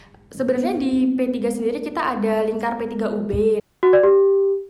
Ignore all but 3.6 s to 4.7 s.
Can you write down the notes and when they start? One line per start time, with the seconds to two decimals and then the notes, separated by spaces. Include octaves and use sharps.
3.83 F#4
3.93 D5
4.03 G4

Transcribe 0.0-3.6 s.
sebenarnya di P3 sendiri kita ada lingkar P3UB.